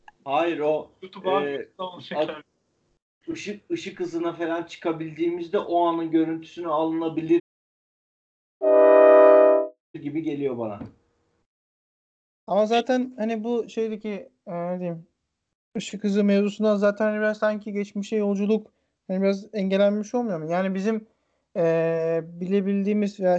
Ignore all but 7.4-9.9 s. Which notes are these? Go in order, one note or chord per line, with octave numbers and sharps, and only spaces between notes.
D4 E4 G4 B4 D#5